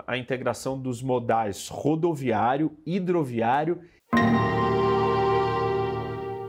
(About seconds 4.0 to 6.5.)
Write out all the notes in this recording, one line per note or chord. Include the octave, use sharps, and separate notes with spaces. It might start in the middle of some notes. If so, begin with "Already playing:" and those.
D#1 A2 F#3 A#3 G4 A#4 C6 A#6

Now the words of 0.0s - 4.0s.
a integração dos modais rodoviário, hidroviário